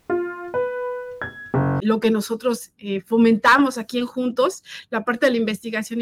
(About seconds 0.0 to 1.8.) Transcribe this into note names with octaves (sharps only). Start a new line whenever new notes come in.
F4
B4
G#6
F#1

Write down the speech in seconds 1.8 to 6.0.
lo que nosotros eh, fomentamos aquí en Juntos, la parte de la investigación